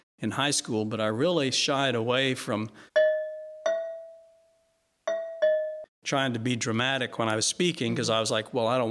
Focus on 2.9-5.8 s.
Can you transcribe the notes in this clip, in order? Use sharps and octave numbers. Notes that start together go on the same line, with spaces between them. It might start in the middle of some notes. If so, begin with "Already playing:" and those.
D#5
E5
E5
D#5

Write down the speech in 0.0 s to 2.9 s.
in high school, but I really shied away from